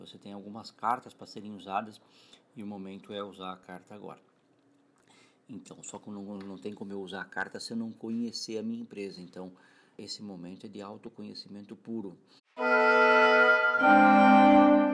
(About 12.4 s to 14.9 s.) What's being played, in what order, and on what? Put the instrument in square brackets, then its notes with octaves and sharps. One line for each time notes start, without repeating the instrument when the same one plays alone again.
[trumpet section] B3 A4 D#5 [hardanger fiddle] B4 [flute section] F6
[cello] G#3 C4 [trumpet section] D4 [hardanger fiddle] G5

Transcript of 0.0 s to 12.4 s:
Você tem algumas cartas para serem usadas e o momento é usar a carta agora. Então, só que não, não tem como eu usar a carta se eu não conhecer a minha empresa. Então, esse momento é de autoconhecimento puro.